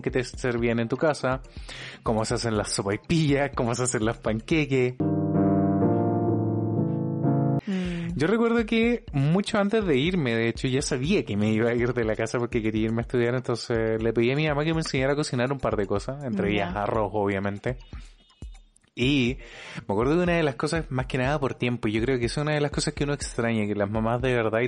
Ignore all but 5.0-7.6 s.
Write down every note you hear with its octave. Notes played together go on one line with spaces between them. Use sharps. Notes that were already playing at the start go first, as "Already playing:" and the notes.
Already playing: G2 D#3 G3
G2 D#3 G3
A2 F3 A#3 D4
A2 F3 A#3 D4
C#3 E3 A3
C#3 E3 A3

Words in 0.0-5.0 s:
que te servían en tu casa, cómo se hacen las sopaipillas, cómo se hacen los panqueques.